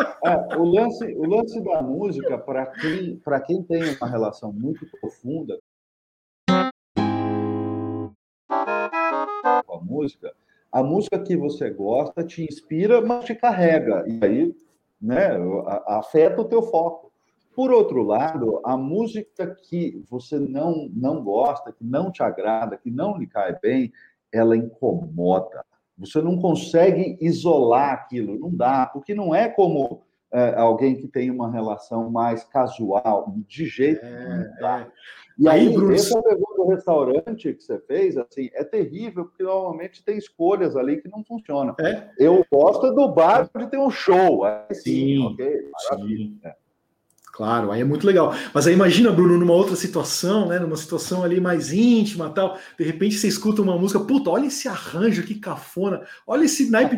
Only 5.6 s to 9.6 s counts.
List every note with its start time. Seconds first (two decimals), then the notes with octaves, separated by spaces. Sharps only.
6.48 F#3 C4
6.96 G#2 G#3 C4 E4 G5 G#5
8.50 C#4 D4 E4 G4
8.66 G#3 F4 A#4 G#5
8.93 E4 E5 G#5
9.11 C#4 D#4 G#4
9.27 G#4
9.44 B3 D4 C5